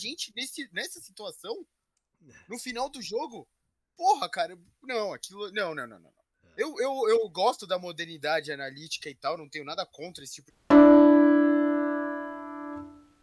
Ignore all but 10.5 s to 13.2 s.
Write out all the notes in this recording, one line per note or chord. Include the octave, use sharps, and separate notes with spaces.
D4 E4